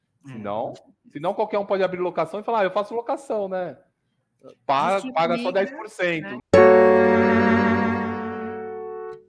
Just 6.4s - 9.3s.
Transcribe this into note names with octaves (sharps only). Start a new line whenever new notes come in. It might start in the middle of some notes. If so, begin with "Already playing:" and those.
G2 A#3 F#4 A4 C#5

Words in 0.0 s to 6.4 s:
Senão, é. senão qualquer um pode abrir locação e falar, ah, eu faço locação, né? paga, paga só 10%, né?